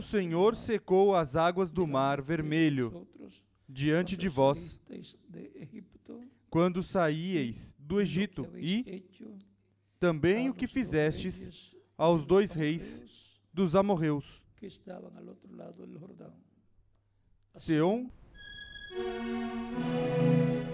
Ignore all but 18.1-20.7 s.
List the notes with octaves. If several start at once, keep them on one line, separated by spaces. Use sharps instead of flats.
G#6
A#3 F#4
C#3 E3 B3 B4